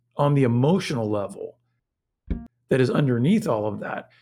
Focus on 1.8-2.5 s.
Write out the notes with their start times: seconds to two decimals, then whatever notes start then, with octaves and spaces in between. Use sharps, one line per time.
2.31 A#3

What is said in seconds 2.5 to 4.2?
that is underneath all of that.